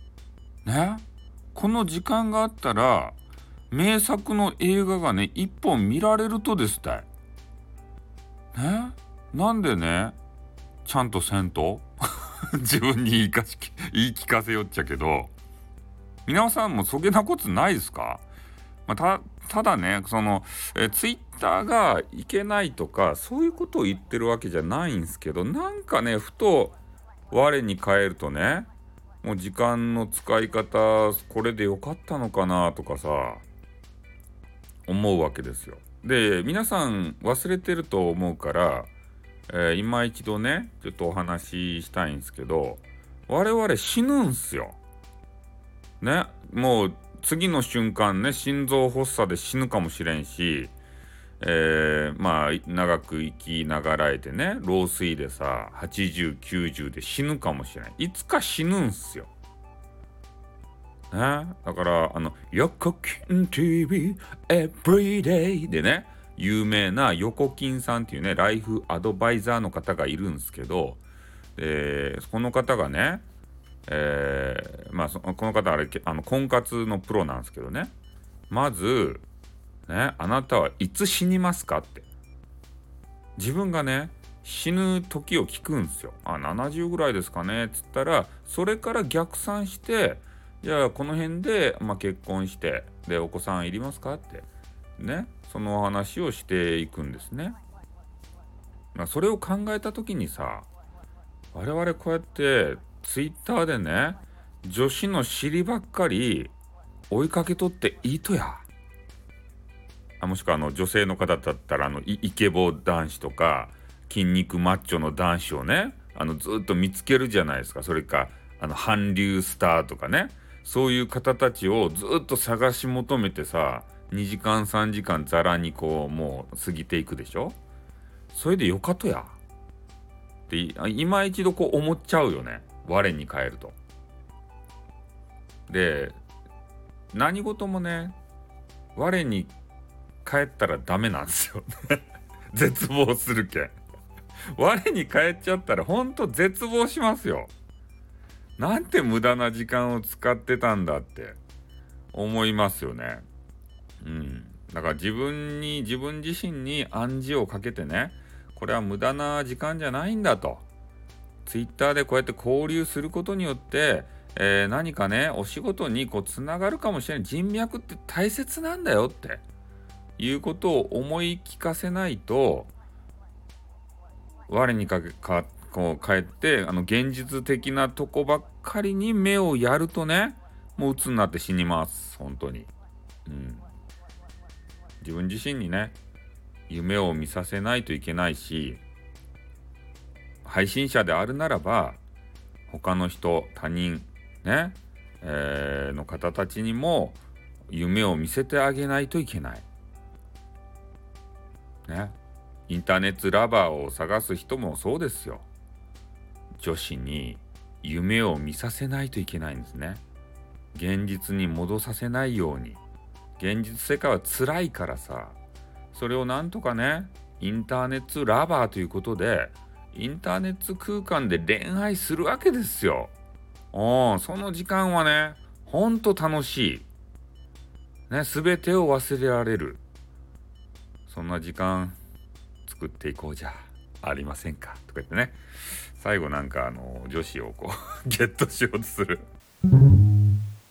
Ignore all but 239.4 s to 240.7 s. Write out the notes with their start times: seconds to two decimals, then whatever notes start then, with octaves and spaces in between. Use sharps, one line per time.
239.64 F#3
239.72 C3
239.81 C#3
239.89 G2
239.98 G#2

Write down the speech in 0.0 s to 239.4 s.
ねこの時間があったら名作の映画がね一本見られるとですたい。ねなんでねちゃんとせんと？自分に言いかし言い聞かせよっちゃけど。皆さんもそげなことないですか、まあ、ただねそのえツイッターがいけないとかそういうことを言ってるわけじゃないんですけどなんかねふと我に返るとねもう時間の使い方これでよかったのかなとかさ思うわけですよ。で皆さん忘れてると思うから、えー、今一度ねちょっとお話ししたいんですけど我々死ぬんすよ。ねもう次の瞬間ね心臓発作で死ぬかもしれんし、えー、まあ長く生きながらえてね老衰でさ8090で死ぬかもしれんいつか死ぬんすよ。ね、だからあの「横金 TV Everyday」でね有名な横金さんっていうねライフアドバイザーの方がいるんすけど、え、この方がねえー、まあこの方あれあの婚活のプロなんですけどねまずねあなたはいつ死にますかって自分がね死ぬ時を聞くんですよ。あ70ぐらいですかねっつったらそれから逆算して じゃあこの辺で、まあ、結婚してでお子さんいりますかってねそのお話をしていくんですね。まあ、それを考えた時にさ我々こうやってツイッターでね女子の尻ばっかり追いかけとっていいとや。あもしくはあの女性の方だったらあのイケボ男子とか筋肉マッチョの男子をねあのずっと見つけるじゃないですか。それかあの韓流スターとかね。そういう方たちをずっと探し求めてさ2時間3時間ざらにこうもう過ぎていくでしょ。それでよかとや。って今一度こう思っちゃうよね。我に返ると。で何事もね我に帰ったらダメなんですよ絶望するけん。我に帰っちゃったらほんと絶望しますよ。なんて無駄な時間を使ってたんだって思いますよね。うん。だから自分に自分自身に暗示をかけてねこれは無駄な時間じゃないんだと。ツイッターでこうやって交流することによって、えー、何かね、お仕事にこうつながるかもしれない。人脈って大切なんだよって。いうことを思い聞かせないと、我にかけかこう帰ってあの現実的なとこばっかりに目をやるとねもう鬱になって死にます。本当に。うん。自分自身にね夢を見させないといけないし配信者であるならば他の人他人ね、えー、の方たちにも夢を見せてあげないといけない。ね。インターネットラバーを探す人もそうですよ。女子に夢を見させないといけないんですね。現実に戻させないように。現実世界は辛いからさ。それをなんとかね、インターネットラバーということでインターネット空間で恋愛するわけですよ。うん、その時間はね、ほんと楽しい。ね、すべてを忘れられる。そんな時間作っていこうじゃありませんか？とか言ってね。最後なんかあの女子をこう ゲットしようとする